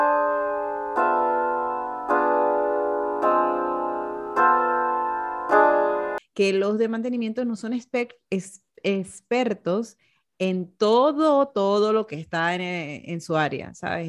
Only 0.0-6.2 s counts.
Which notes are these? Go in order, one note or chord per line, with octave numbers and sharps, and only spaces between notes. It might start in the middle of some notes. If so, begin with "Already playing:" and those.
Already playing: D4 G#4 C5
B3 F4 A4 E5
B3 D4 F4 G#4
F3 G#3 C4
B3 F4 A4 C5
F3 G#3 D4 G#4